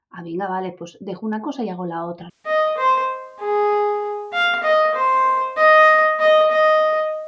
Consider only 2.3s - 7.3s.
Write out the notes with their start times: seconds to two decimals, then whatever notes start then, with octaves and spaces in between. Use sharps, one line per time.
2.46 D#5
2.77 C5
3.40 G#4
4.33 F5
4.63 D#5
4.95 C5
5.57 D#5
6.20 D#5
6.51 D#5